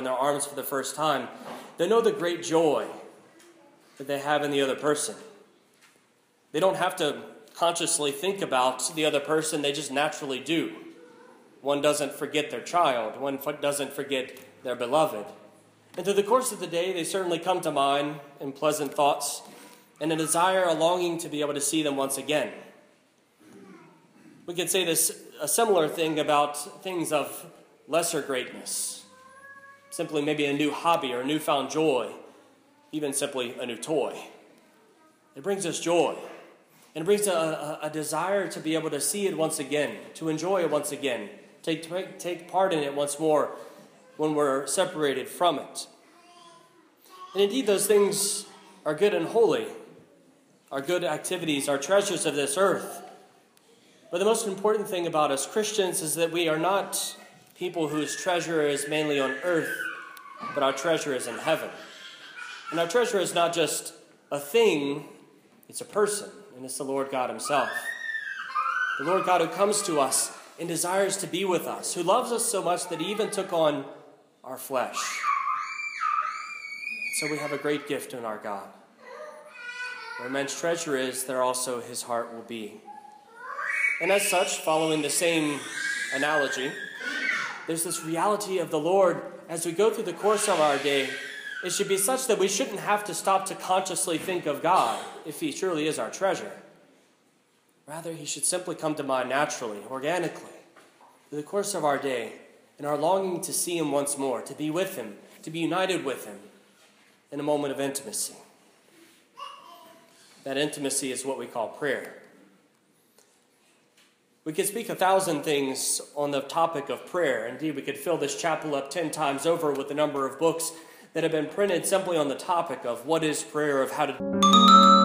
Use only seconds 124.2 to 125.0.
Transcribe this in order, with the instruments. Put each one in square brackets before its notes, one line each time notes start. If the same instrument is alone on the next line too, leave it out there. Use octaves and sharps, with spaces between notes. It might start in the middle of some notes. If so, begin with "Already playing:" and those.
Already playing: [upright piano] G3 C#4
G3
[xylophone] D6
[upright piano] A#3 [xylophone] D#6
[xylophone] E6
[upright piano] C#4
[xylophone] E6